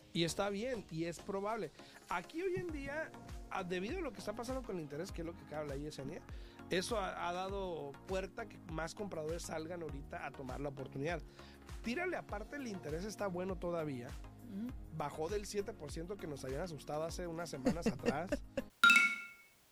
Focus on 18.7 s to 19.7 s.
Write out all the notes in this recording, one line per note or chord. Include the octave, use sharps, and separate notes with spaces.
F6
E7
C#7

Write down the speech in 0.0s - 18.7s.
Y está bien, y es probable. Aquí hoy en día, debido a lo que está pasando con el interés, que es lo que habla Yesenia, eso ha, ha, dado puerta que más compradores salgan ahorita a tomar la oportunidad. Tírale aparte, el interés está bueno todavía. Bajó del 7% que nos habían asustado hace unas semanas atrás.